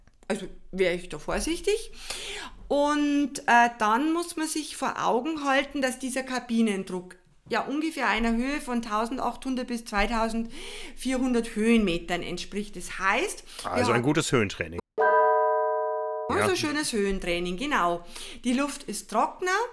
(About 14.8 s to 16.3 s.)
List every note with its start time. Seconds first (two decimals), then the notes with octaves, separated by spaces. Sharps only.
14.98 A4 D#5 F#5 B5 G6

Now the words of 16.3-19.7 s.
Also ja. schönes Höhentraining, genau. Die Luft ist trockener,